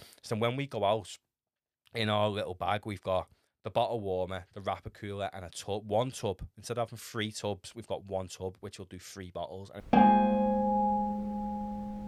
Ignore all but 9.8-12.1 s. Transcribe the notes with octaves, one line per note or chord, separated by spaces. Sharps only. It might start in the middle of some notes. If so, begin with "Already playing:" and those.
G3 G#3 A#3 C5 G#5